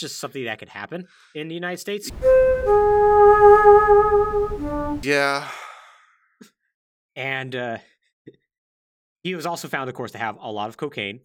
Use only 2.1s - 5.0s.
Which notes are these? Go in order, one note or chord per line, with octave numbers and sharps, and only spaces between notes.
C5
G#4
D4